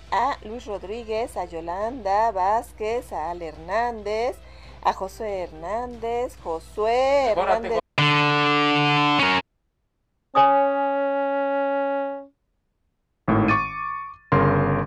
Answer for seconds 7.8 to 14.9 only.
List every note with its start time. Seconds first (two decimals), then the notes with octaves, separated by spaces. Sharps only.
7.98 D3
9.19 C#4 A#4
10.35 C#4 C#5 G#5 D#6
13.28 G#1 A2 D#3
13.48 C#6 D6 A6 D#7
14.32 G1 C#3 A#4 C6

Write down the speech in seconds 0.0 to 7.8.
a Luis Rodríguez, a Yolanda Vázquez, a Ale Hernández, a José Hernández, Josué Hernández